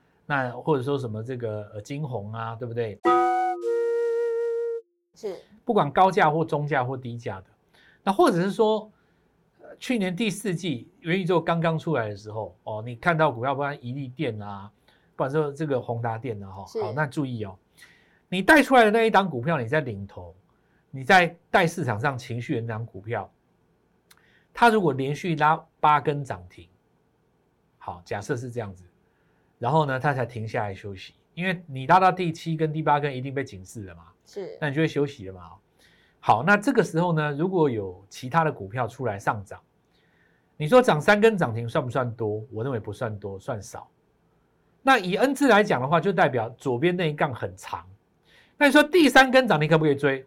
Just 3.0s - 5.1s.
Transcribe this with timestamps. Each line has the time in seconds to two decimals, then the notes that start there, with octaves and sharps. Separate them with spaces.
3.05 F4 B4 F#5 D#6
3.63 A#4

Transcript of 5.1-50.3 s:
是。不管高价或中价或低价的，那或者是说，去年第四季元宇宙刚刚出来的时候，哦，你看到股票，不然一利电啊。不管说这个宏达电的哈，好，那注意哦，你带出来的那一档股票，你在领头，你在带市场上情绪的那档股票，它如果连续拉八根涨停，好，假设是这样子，然后呢，它才停下来休息，因为你拉到第七根、第八根一定被警示了嘛，是，那你就会休息了嘛。好，那这个时候呢，如果有其他的股票出来上涨，你说涨三根涨停算不算多？我认为不算多，算少。那以 N 字来讲的话，就代表左边那一杠很长。那你说第三根涨停可不可以追？